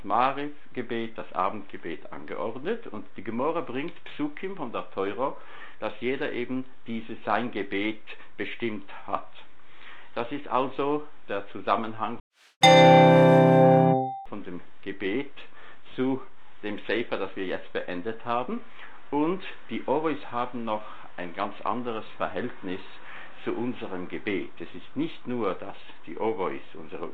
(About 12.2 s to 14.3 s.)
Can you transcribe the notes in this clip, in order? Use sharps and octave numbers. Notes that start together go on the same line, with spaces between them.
C3 E3 D4 C5 G5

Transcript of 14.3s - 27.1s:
von dem Gebet zu dem Sefer, das wir jetzt beendet haben. Und die Ovis haben noch ein ganz anderes Verhältnis zu unserem Gebet. Es ist nicht nur, dass die Ovois, unsere